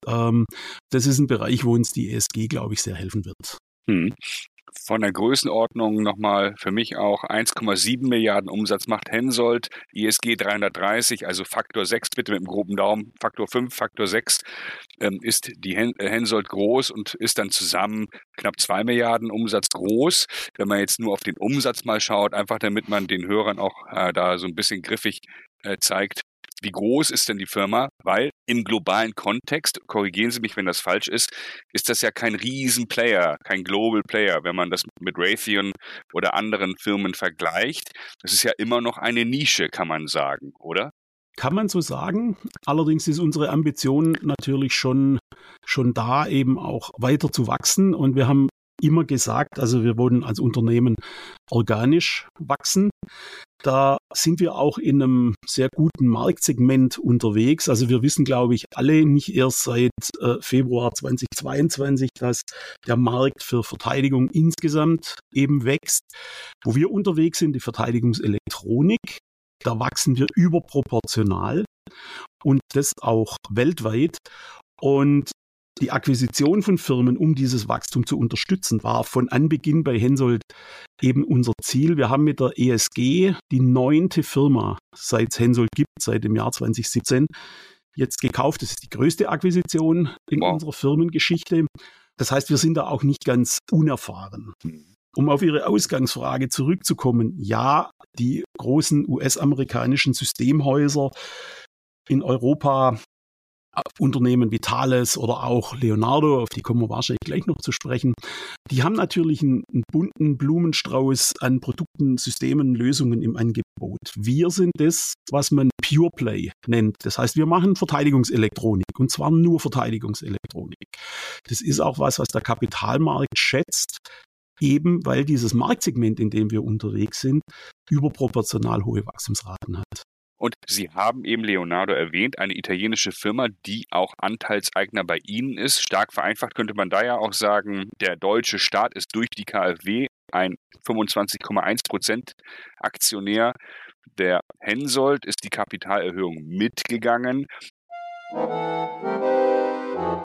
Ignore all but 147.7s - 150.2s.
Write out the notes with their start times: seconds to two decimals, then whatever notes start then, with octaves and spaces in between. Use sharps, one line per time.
147.92 F5
148.33 E3 A3 B3 C4 D#4 E4
148.49 E3 A4 F#5
149.02 G3 A3 C4 G4 A#4
149.20 C4 D#4 G4 B4 C5
149.95 F2 E3 F3 F#4 G#4 A4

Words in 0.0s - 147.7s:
Ähm, das ist ein Bereich, wo uns die ESG, glaube ich, sehr helfen wird. Hm von der Größenordnung nochmal für mich auch 1,7 Milliarden Umsatz macht Hensoldt, ISG 330, also Faktor 6 bitte mit dem groben Daumen, Faktor 5, Faktor 6 ähm, ist die Hen äh, Hensoldt groß und ist dann zusammen knapp 2 Milliarden Umsatz groß. Wenn man jetzt nur auf den Umsatz mal schaut, einfach damit man den Hörern auch äh, da so ein bisschen griffig äh, zeigt, wie groß ist denn die Firma? Weil im globalen Kontext, korrigieren Sie mich, wenn das falsch ist, ist das ja kein Riesenplayer, kein Global Player, wenn man das mit Raytheon oder anderen Firmen vergleicht. Das ist ja immer noch eine Nische, kann man sagen, oder? Kann man so sagen. Allerdings ist unsere Ambition natürlich schon, schon da, eben auch weiter zu wachsen. Und wir haben immer gesagt, also wir wollen als Unternehmen organisch wachsen. Da sind wir auch in einem sehr guten Marktsegment unterwegs. Also wir wissen, glaube ich, alle nicht erst seit äh, Februar 2022, dass der Markt für Verteidigung insgesamt eben wächst. Wo wir unterwegs sind, die Verteidigungselektronik, da wachsen wir überproportional und das auch weltweit. Und die Akquisition von Firmen, um dieses Wachstum zu unterstützen, war von Anbeginn bei Hensoldt eben unser Ziel. Wir haben mit der ESG die neunte Firma, seit es Hensoldt gibt, seit dem Jahr 2017, jetzt gekauft. Das ist die größte Akquisition in wow. unserer Firmengeschichte. Das heißt, wir sind da auch nicht ganz unerfahren. Um auf Ihre Ausgangsfrage zurückzukommen, ja, die großen US-amerikanischen Systemhäuser in Europa Unternehmen wie Thales oder auch Leonardo, auf die kommen wir wahrscheinlich gleich noch zu sprechen, die haben natürlich einen, bunten Blumenstrauß an Produkten, Systemen, Lösungen im Angebot. Wir sind das, was man Pure Play nennt. Das heißt, wir machen Verteidigungselektronik und zwar nur Verteidigungselektronik. Das ist auch was, was der Kapitalmarkt schätzt, eben weil dieses Marktsegment, in dem wir unterwegs sind, überproportional hohe Wachstumsraten hat. Und Sie haben eben Leonardo erwähnt, eine italienische Firma, die auch Anteilseigner bei Ihnen ist. Stark vereinfacht könnte man da ja auch sagen, der deutsche Staat ist durch die KfW ein 25,1 Prozent Aktionär. Der Hensoldt ist die Kapitalerhöhung mitgegangen.